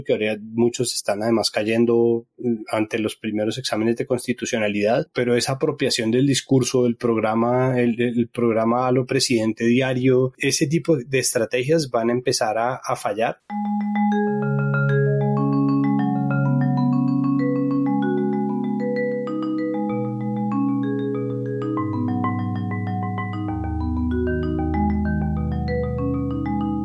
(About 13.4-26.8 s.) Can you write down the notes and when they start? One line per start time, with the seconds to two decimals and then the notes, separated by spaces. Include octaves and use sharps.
13.50 G#3
13.65 G#3
13.81 G#3
13.96 G#3
14.12 G#4
14.27 C#3
14.43 C#3
14.59 C#3
14.74 C#3
14.89 G#4
15.06 D#5
15.21 G#3
15.37 C#4
15.53 C#4
15.68 C#4
15.84 G#3
15.99 F#3
16.15 C#3
16.30 C#3
16.45 B3
16.61 F#3
16.77 B3
16.93 C#4
17.08 C#4
17.24 C#4
17.39 B4
17.56 C#4
17.71 C#4
17.86 G#3
18.02 F#4
18.18 G#3
18.33 G#3
18.49 B3
18.64 G#3
18.80 B4
18.96 B4
19.12 B4
19.27 D#4
19.43 D#4
19.58 B4
19.74 G#3
19.90 B2
20.05 B2
20.21 G#3
20.36 G#3
20.52 C#4
20.68 B2
20.83 G#4
20.99 G#4
21.15 B2
21.30 B2
21.46 G#4
21.62 D#4
21.77 G#2
21.93 B3
22.08 F#3
22.24 G#2
22.39 F#3
22.56 F#3
22.71 G#2
22.87 F#3
23.02 G#2
23.18 G#2
23.33 D#4
23.48 D#2
23.64 D#2
23.81 B3
23.97 B3
24.11 F#4
24.27 D#3
24.43 D#4
24.59 D#2
24.74 G#3
24.90 G#3
25.05 D#3
25.21 D#2
25.37 B2
25.52 F#3
25.68 B4
25.84 B2
25.98 C#4
26.15 B2
26.31 D#4
26.45 G#3
26.61 D#4